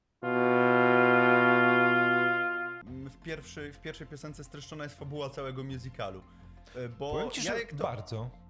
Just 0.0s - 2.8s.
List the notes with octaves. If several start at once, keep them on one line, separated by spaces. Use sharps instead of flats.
B2 F4